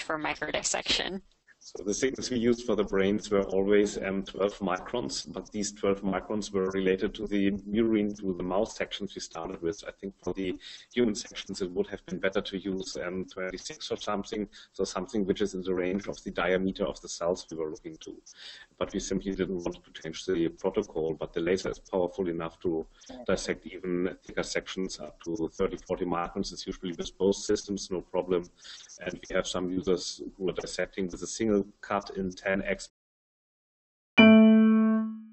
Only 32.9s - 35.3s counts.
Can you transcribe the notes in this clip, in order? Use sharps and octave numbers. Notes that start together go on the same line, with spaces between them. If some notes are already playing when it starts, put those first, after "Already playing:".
A3 D7 F#7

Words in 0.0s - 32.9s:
for microdissection? So the thickness we used for the brains were always um, 12 microns, but these 12 microns were related to the murine, to the mouse sections we started with. I think for the human sections, it would have been better to use um, 26 or something, so something which is in the range of the diameter of the cells we were looking to. But we simply didn't want to change the protocol, but the laser is powerful enough to dissect even thicker sections up to 30, 40 microns. It's usually with both systems, no problem. And we have some users who are dissecting with a single cut in 10x